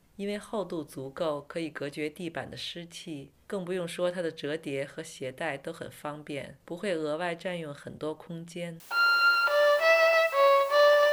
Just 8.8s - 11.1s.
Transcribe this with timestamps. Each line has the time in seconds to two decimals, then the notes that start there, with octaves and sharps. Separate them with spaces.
8.93 F6
9.50 D5
9.82 E5
10.33 C#5
10.71 D5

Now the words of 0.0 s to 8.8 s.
因为厚度足够，可以隔绝地板的湿气，更不用说它的折叠和携带都很方便，不会额外占用很多空间。